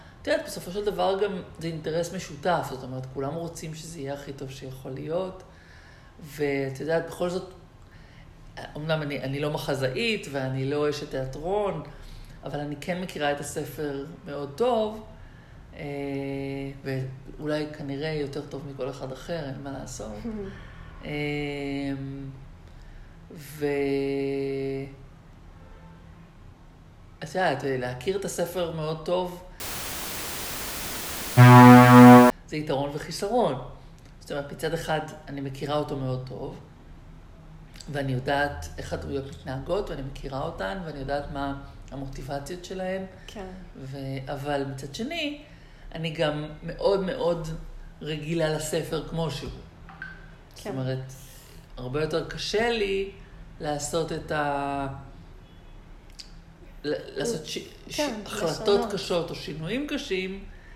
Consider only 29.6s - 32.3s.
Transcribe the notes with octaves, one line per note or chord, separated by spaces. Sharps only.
B2